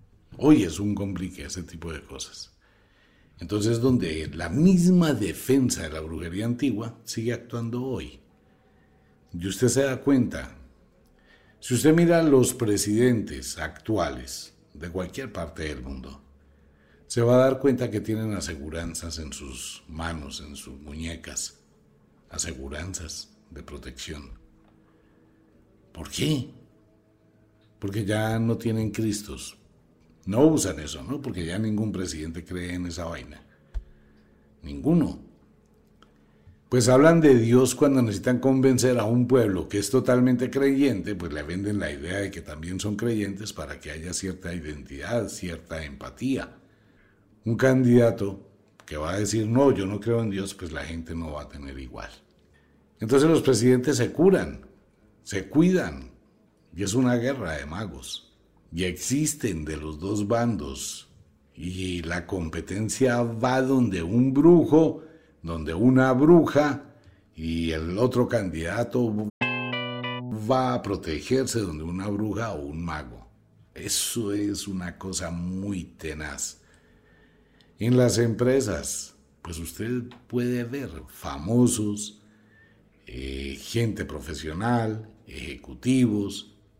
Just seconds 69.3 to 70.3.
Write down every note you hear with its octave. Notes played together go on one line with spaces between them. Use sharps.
B2 G#4 C5
B4 D5
B4 D5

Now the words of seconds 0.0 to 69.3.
Hoy es un complique ese tipo de cosas. Entonces, donde la misma defensa de la brujería antigua sigue actuando hoy. Y usted se da cuenta, si usted mira los presidentes actuales de cualquier parte del mundo, se va a dar cuenta que tienen aseguranzas en sus manos, en sus muñecas, aseguranzas de protección. ¿Por qué? Porque ya no tienen Cristos. No usan eso, ¿no? Porque ya ningún presidente cree en esa vaina. Ninguno. Pues hablan de Dios cuando necesitan convencer a un pueblo que es totalmente creyente, pues le venden la idea de que también son creyentes para que haya cierta identidad, cierta empatía un candidato que va a decir, no, yo no creo en Dios, pues la gente no va a tener igual. Entonces los presidentes se curan, se cuidan, y es una guerra de magos. Y existen de los dos bandos, y la competencia va donde un brujo, donde una bruja, y el otro candidato